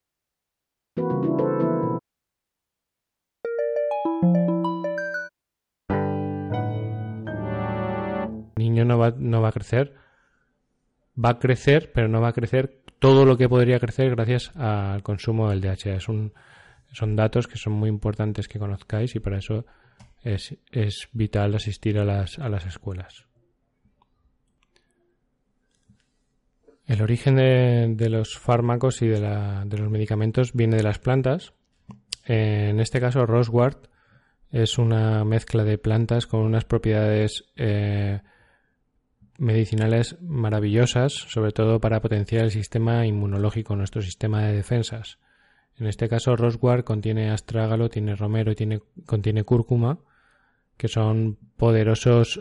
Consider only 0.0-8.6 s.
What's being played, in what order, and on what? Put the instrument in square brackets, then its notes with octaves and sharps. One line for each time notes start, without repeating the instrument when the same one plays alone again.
[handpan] E3 A#3 C4 F#4 B4
C#3 G3 F4
D4 E4 F4
A4 B4 C5
E3 F3 A#3 B3 E4 B4
B2
[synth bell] A#4
D5
D5
G#5
E4
F3
D5
E4
B5
D5
G6
F#6
[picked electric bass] G2 D3 [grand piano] G4 B4 A5
[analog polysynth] A2 [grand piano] D#4 B4 F#5
[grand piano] D#1 D#4 G6 [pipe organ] F#3 G3 D4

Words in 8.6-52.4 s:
niño no va, no va a crecer. Va a crecer, pero no va a crecer todo lo que podría crecer gracias al consumo del DHA. Es un, son datos que son muy importantes que conozcáis y para eso es, es vital asistir a las, a las escuelas. El origen de, de los fármacos y de, la, de, los medicamentos viene de las plantas. En este caso, Roswart es una mezcla de plantas con unas propiedades eh, medicinales maravillosas, sobre todo para potenciar el sistema inmunológico, nuestro sistema de defensas. En este caso, Roswar contiene astrágalo, tiene romero y tiene, contiene cúrcuma, que son poderosos,